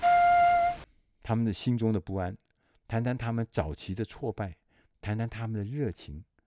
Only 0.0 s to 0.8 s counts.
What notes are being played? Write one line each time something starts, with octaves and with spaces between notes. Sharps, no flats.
F5